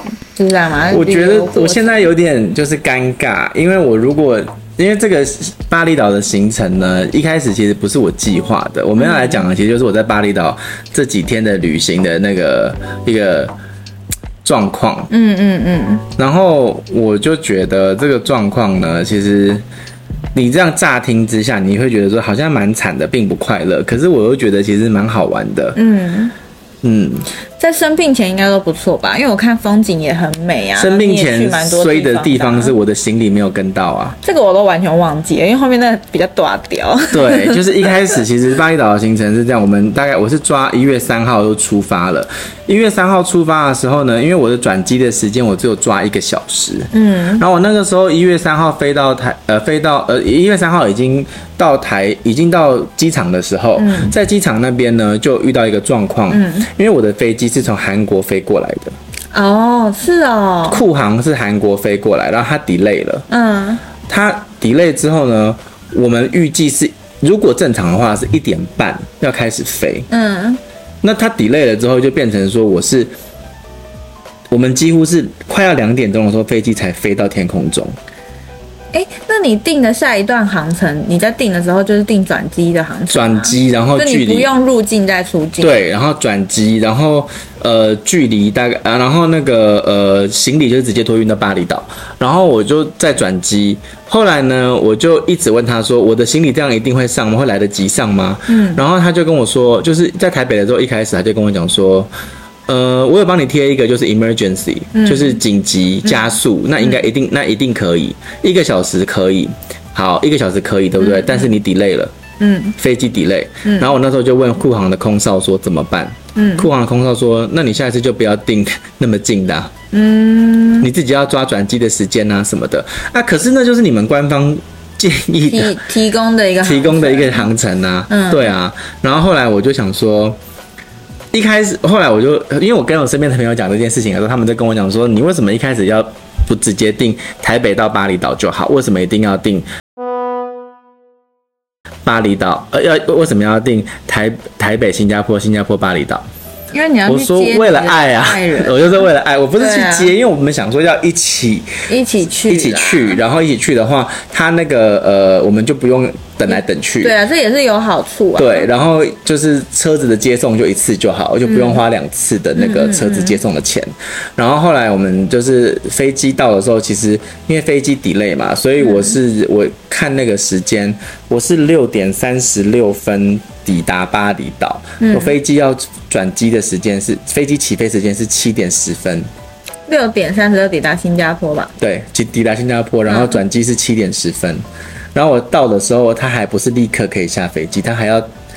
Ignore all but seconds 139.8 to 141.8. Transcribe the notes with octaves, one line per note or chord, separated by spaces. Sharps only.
B3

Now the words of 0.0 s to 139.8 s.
是这样吗？我觉得我现在有点就是尴尬，因为我如果因为这个巴厘岛的行程呢，一开始其实不是我计划的。我们要来讲的，其实就是我在巴厘岛这几天的旅行的那个一个。状况，嗯嗯嗯，然后我就觉得这个状况呢，其实你这样乍听之下，你会觉得说好像蛮惨的，并不快乐。可是我又觉得其实蛮好玩的，嗯嗯。在生病前应该都不错吧，因为我看风景也很美啊。生病前衰的地方是我的行李没有跟到啊，这个我都完全忘记了，因为后面那比较短调。对，就是一开始其实巴厘岛的行程是这样，我们大概我是抓一月三号就出发了。一月三号出发的时候呢，因为我的转机的时间我只有抓一个小时，嗯，然后我那个时候一月三号飞到台，呃，飞到呃一月三号已经到台，已经到机场的时候，嗯，在机场那边呢就遇到一个状况，嗯，因为我的飞机。是从韩国飞过来的。哦，是哦，酷航是韩国飞过来，然后它 delay 了，嗯，它 delay 之后呢，我们预计是如果正常的话是一点半要开始飞，嗯，那它 delay 了之后就变成说我是，我们几乎是快要两点钟的时候飞机才飞到天空中。哎，那你定的下一段航程，你在定的时候就是定转机的航程。转机，然后距离不用入境再出境。对，然后转机，然后呃，距离大概啊，然后那个呃，行李就直接托运到巴厘岛，然后我就再转机。后来呢，我就一直问他说，我的行李这样一定会上吗？会来得及上吗？嗯，然后他就跟我说，就是在台北的时候，一开始他就跟我讲说。呃，我有帮你贴一个，就是 emergency，、嗯、就是紧急加速，嗯、那应该一定，那一定可以，一个小时可以，好，一个小时可以，对不对？嗯、但是你 delay 了，嗯，飞机 delay，嗯，然后我那时候就问库航的空少说怎么办？嗯，库航的空少说，那你下一次就不要订那么近的、啊，嗯，你自己要抓转机的时间啊什么的，啊，可是那就是你们官方建议提供的一个提供的一个航程啊，嗯，对啊，然后后来我就想说。一开始，后来我就因为我跟我身边的朋友讲这件事情的时候，他们在跟我讲说，你为什么一开始要不直接订台北到巴厘岛就好？为什么一定要订